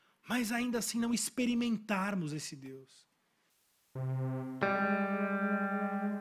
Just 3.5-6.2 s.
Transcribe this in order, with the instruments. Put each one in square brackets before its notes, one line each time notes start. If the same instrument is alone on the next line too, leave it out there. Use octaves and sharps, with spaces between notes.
[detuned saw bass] C3
[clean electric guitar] G3 [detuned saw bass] G#3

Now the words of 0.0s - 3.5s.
mas ainda assim não experimentarmos esse Deus.